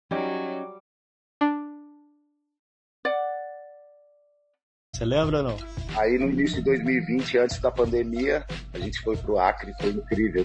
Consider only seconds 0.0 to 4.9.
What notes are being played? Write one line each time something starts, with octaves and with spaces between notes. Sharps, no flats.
F#3 G3 C#4 D#4 D6
D4
D5 F#5